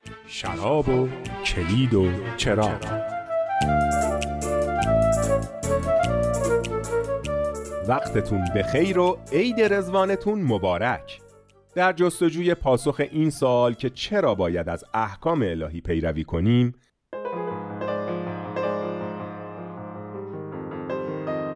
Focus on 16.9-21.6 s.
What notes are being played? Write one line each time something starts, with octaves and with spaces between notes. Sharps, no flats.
G#3 C5
B4
F3 G#4
G#2 B4
G#2
C5
G#3 D5
F3
G#2
G#2
C5
G#3 D5
F3
G#2
G#2
G#3
F3
G#2
G#2
G3
D#3
F2
F2
G3 C5
D#3
F2 D#5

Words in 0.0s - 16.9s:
شراب و کلید و چراغ. وقتتون بخیر و عید رزوانتون مبارک. در جستجوی پاسخ این سوال که چرا باید از احکام الهی پیروی کنیم